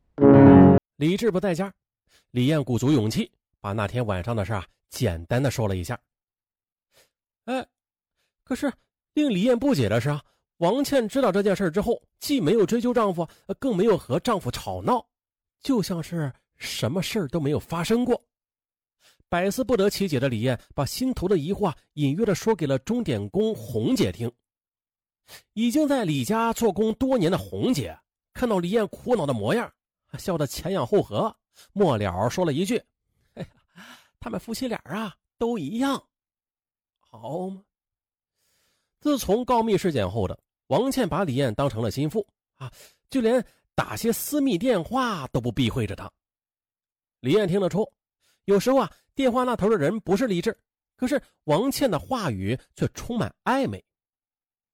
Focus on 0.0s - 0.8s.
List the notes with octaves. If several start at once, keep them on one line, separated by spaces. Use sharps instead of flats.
A2 C#3
G#2
F#2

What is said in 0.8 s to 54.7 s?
李志不在家，李艳鼓足勇气。把那天晚上的事啊简单的说了一下。哎，可是令李艳不解的是啊，王倩知道这件事之后，既没有追究丈夫，更没有和丈夫吵闹，就像是什么事都没有发生过。百思不得其解的李艳，把心头的疑惑隐约的说给了钟点工红姐听。已经在李家做工多年的红姐，看到李艳苦恼的模样，笑得前仰后合，末了说了一句。哎呀，他们夫妻俩啊都一样，好吗？自从告密事件后的王倩把李艳当成了心腹啊，就连打些私密电话都不避讳着她。李艳听得出，有时候啊，电话那头的人不是李志，可是王倩的话语却充满暧昧。